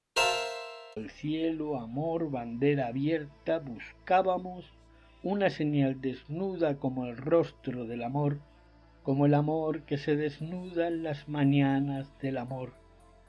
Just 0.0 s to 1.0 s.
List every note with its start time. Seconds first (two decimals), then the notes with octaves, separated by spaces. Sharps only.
0.16 A#4 C5 E5 F5 A5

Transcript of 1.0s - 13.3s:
el cielo, amor, bandera abierta, buscábamos una señal desnuda como el rostro del amor, como el amor que se desnuda en las mañanas del amor.